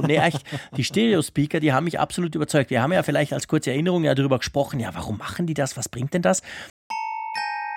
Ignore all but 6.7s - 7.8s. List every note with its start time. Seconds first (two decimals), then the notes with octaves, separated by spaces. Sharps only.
6.90 A5 A#5 C#7
7.35 G#5 G6 A#6 D#7